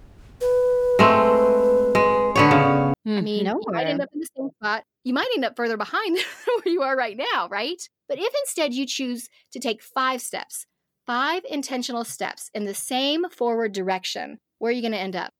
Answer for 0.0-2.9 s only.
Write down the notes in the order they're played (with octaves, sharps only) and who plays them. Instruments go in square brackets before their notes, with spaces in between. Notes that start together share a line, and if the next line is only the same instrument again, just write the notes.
[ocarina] B4
[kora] G#3 A3 C4
G#3
D3 B3 C#5
C#3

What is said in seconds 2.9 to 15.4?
I hmm, mean, you might end up in the same spot. You might end up further behind where you are right now, right? But if instead you choose to take five steps, five intentional steps in the same forward direction, where are you going to end up?